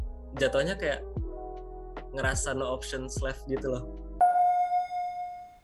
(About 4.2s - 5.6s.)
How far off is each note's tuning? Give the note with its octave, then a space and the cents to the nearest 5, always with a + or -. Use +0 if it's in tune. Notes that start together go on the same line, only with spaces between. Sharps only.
F5 +45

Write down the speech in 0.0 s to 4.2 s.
jatuhnya kayak ngerasa no options left gitu loh.